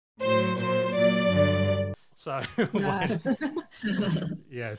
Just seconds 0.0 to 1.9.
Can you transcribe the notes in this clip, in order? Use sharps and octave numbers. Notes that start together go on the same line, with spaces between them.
A2 F#3 C5
A#2 F#3 C5
A#2 F#3 D5
G2 D3 F#3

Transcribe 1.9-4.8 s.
So, yes.